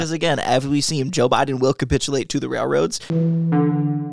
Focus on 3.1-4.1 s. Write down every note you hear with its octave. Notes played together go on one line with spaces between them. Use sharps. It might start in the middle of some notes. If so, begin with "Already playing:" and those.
Already playing: E3
D3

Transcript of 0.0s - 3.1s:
because again, as we see him, Joe Biden will capitulate to the railroads.